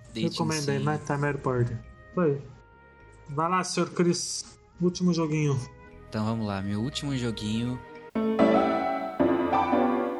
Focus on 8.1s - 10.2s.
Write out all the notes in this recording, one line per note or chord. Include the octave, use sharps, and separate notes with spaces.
A3
G3 A3 C#4 E4 D5 E5
E5 F#5 G5 E6
F2 F3 D4 E4
F#5 G5 A5 B5 D6
B3 D4 F4 G4 C#5